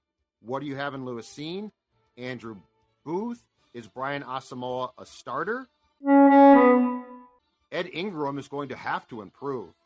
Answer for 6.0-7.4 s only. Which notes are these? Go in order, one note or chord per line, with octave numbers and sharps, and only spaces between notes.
C#4
C#4
B3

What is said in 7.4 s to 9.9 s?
Ed Ingram is going to have to improve.